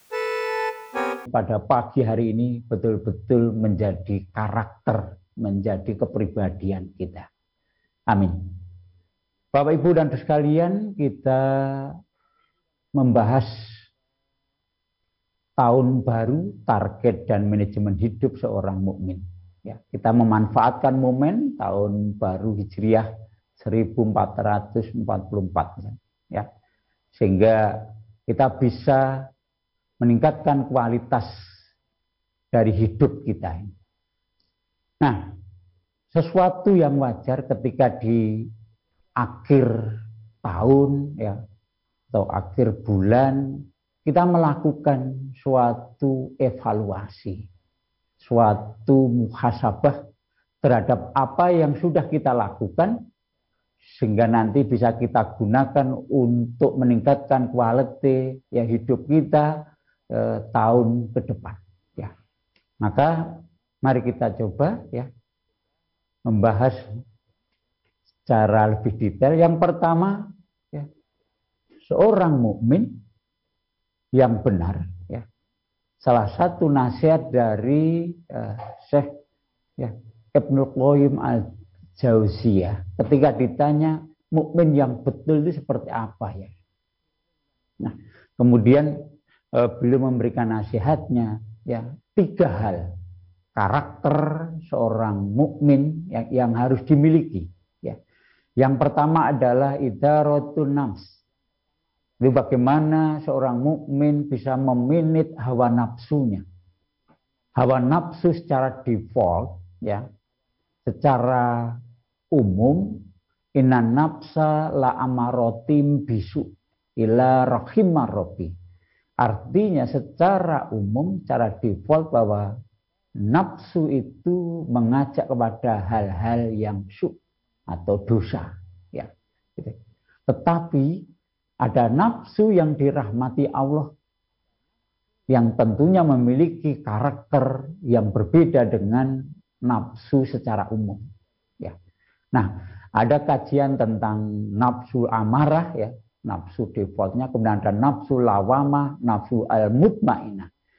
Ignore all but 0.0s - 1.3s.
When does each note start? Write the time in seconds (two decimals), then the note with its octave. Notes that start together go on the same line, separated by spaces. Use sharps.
0.12 A4 B4 A5
0.95 B3 C4 G4 A#4 C#5 G#5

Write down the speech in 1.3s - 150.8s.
pada pagi hari ini betul-betul menjadi karakter, menjadi kepribadian kita. Amin. Bapak Ibu dan sekalian, kita membahas tahun baru, target dan manajemen hidup seorang mukmin. Ya, kita memanfaatkan momen tahun baru Hijriah 1444 ya. Sehingga kita bisa meningkatkan kualitas dari hidup kita. Nah, sesuatu yang wajar ketika di akhir tahun ya atau akhir bulan kita melakukan suatu evaluasi, suatu muhasabah terhadap apa yang sudah kita lakukan sehingga nanti bisa kita gunakan untuk meningkatkan kualitas ya hidup kita eh, tahun ke depan ya. Maka mari kita coba ya membahas secara lebih detail. Yang pertama ya seorang mukmin yang benar ya. Salah satu nasihat dari eh, Syekh ya Ibnu Qayyim al Jauziyah ketika ditanya mukmin yang betul itu seperti apa ya. Nah, kemudian e, beliau memberikan nasihatnya ya tiga hal karakter seorang mukmin yang, yang harus dimiliki ya. Yang pertama adalah idaratun nafs. Jadi bagaimana seorang mukmin bisa meminit hawa nafsunya. Hawa nafsu secara default ya, secara umum inna nafsa la amarotim bisu ila rahimar rabbi. Artinya secara umum, secara default bahwa nafsu itu mengajak kepada hal-hal yang su atau dosa. Ya, gitu. Tetapi ada nafsu yang dirahmati Allah yang tentunya memiliki karakter yang berbeda dengan nafsu secara umum. Ya. Nah, ada kajian tentang nafsu amarah ya, nafsu defaultnya, kemudian ada nafsu lawama, nafsu al-mutmainah.